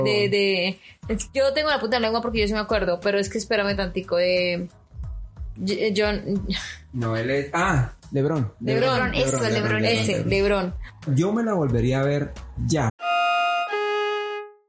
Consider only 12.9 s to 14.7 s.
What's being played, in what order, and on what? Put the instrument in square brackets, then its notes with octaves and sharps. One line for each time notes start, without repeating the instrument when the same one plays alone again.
[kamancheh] F5 D#6
G#4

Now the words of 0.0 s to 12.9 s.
de, yo tengo la puta lengua porque yo sí me acuerdo, pero es que espérame tantico, de J- John, No, él es... Ah, LeBron. Lebron, eso, Lebron, ese, Lebron. Yo me la volvería a ver ya,